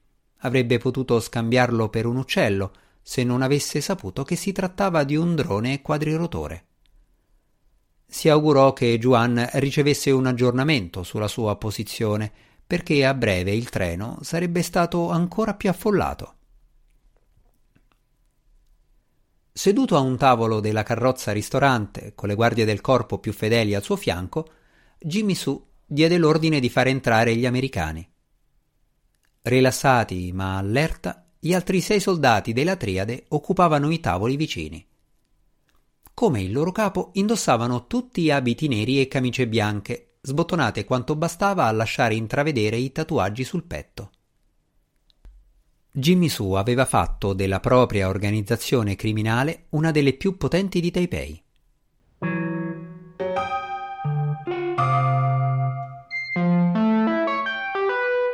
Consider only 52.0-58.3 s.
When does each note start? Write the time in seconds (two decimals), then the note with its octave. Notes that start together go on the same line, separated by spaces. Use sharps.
52.22 E3 F#3
53.20 F#3
53.36 G5 D#6
54.05 D3
54.47 F4 F#5
54.78 C3 F5 D6 D#6
56.11 C7
56.36 F3
56.75 A3
57.07 E4
57.27 C#5
57.46 G5
57.75 G4
57.89 B4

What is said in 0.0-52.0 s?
Avrebbe potuto scambiarlo per un uccello se non avesse saputo che si trattava di un drone quadrirotore. Si augurò che Juan ricevesse un aggiornamento sulla sua posizione, perché a breve il treno sarebbe stato ancora più affollato. Seduto a un tavolo della carrozza ristorante, con le guardie del corpo più fedeli al suo fianco, Jimmy Su diede l'ordine di far entrare gli americani. Rilassati ma allerta, gli altri sei soldati della triade occupavano i tavoli vicini. Come il loro capo, indossavano tutti abiti neri e camicie bianche, sbottonate quanto bastava a lasciare intravedere i tatuaggi sul petto. Jimmy Su aveva fatto della propria organizzazione criminale una delle più potenti di Taipei.